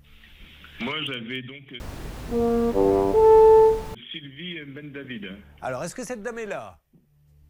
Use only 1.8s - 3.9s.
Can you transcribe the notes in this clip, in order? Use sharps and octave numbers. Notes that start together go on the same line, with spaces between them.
A#3
G2
A4